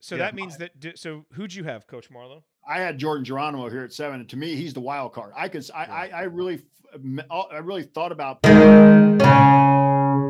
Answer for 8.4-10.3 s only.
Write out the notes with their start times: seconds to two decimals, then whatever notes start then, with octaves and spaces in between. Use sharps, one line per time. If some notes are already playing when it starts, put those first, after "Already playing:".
8.44 D#3 G#3
9.20 C#3 C#4